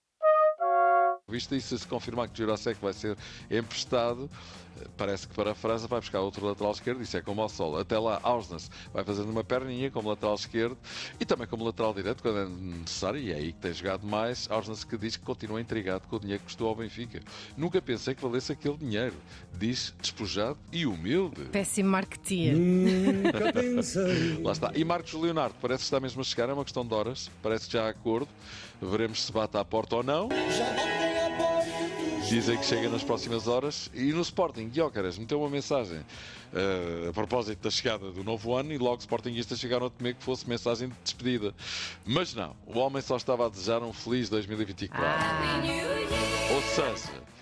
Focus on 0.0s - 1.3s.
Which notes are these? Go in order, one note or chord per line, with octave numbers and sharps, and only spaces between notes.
D#5
F#4 C#5 F5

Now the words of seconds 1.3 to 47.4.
Vista e se se confirmar que Jurasek vai ser emprestado, eh, parece que para a França vai buscar outro lateral esquerdo, isso é como ao sol. Até lá, Ausnes vai fazendo uma perninha como lateral esquerdo e também como lateral direito, quando é necessário, e é aí que tem jogado mais. Ausnes que diz que continua intrigado com o dinheiro que custou ao Benfica. Nunca pensei que valesse aquele dinheiro. Diz despojado e humilde. Péssimo marketeer. Lá está. E Marcos Leonardo parece que está mesmo a chegar, é uma questão de horas. Parece que já há acordo. Veremos se bate à porta ou não. Dizem que chega nas próximas horas. E no Sporting, Guiócaras meteu uma mensagem eh, a propósito da chegada do novo ano e logo Sportingistas chegaram a temer que fosse mensagem de despedida. Mas não, o homem só estava a desejar um feliz 2024. Ou seja,